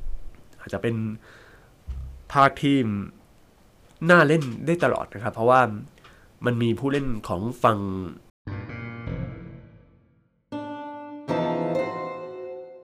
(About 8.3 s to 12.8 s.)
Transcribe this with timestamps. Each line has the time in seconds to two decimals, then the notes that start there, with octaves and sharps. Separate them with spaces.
8.47 G2 A#2
8.69 A#2
9.06 F1 A2 E3
10.52 D4
11.28 E2 E3 F3 D#4 A5
11.75 F#4 C5